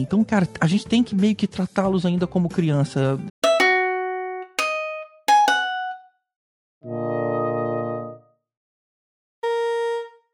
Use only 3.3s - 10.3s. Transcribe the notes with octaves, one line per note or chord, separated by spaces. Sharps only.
E5
F#4
D#5
G#5
F#5
A#2 D3 D#5
A#4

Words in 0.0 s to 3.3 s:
Então, cara, a gente tem que meio que tratá-los ainda como criança.